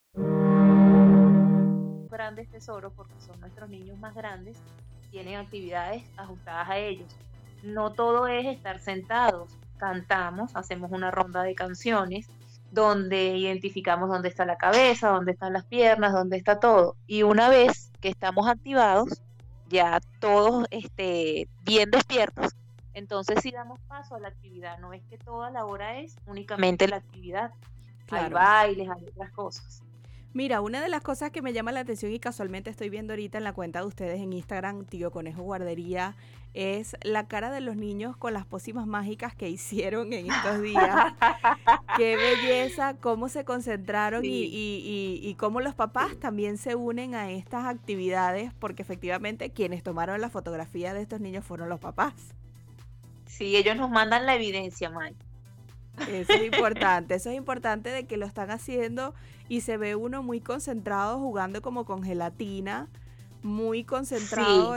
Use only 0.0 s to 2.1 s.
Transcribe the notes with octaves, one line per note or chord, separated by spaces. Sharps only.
D#3 G3